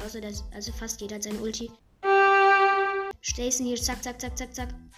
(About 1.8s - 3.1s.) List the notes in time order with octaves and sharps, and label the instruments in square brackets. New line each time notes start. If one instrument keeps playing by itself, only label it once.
[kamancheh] G4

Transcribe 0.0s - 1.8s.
Außer das, also fast jeder hat seine Ulti.